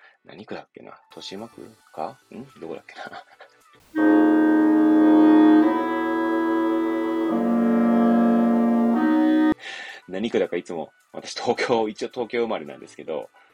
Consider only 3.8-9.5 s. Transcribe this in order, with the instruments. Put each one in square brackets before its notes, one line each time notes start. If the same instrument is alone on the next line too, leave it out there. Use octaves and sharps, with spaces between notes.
[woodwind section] F2 C#3 F3 A#3 D#4
A2 F#3 B3 E4
F2 D3 F#3 A#3
F#3 B3 D#4